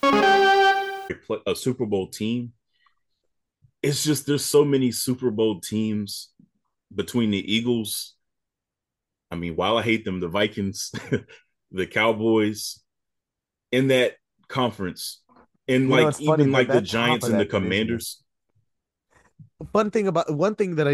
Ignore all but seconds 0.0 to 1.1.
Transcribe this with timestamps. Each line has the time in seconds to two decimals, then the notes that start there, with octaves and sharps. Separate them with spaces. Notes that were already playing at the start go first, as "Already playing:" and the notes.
0.03 C#4
0.13 G#3
0.22 G4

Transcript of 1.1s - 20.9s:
a, pl- a Super Bowl team. It's just there's so many Super Bowl teams between the Eagles. I mean, while I hate them, the Vikings, the Cowboys, in that conference, and You like it's funny, even but like the Giants and the that division Commanders. One thing about one thing that I